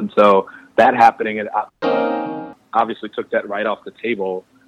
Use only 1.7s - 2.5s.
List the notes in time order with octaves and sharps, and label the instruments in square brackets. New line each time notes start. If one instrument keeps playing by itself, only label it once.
[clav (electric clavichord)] A#3 C4 C#4 D#4 A#4 C5